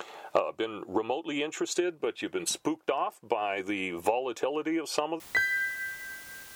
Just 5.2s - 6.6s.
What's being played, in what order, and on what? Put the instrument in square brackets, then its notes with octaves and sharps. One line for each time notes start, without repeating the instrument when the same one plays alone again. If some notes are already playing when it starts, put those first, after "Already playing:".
[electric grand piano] G6 B6